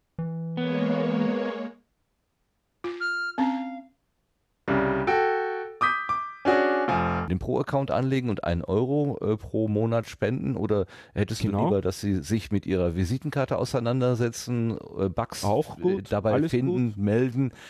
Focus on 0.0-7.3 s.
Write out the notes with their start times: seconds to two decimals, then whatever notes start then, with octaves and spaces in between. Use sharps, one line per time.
0.19 E3
0.57 G#3 A#3 B3 C#5
2.84 F4
3.00 F6
3.38 C4 C#4 F5
4.68 C2 C#3 G3
5.07 F#4 A4 G5
5.81 D6 D#6 G6 B6
6.09 D6
6.45 C#4 D4 F#4 G#4
6.88 F1 F3 G#5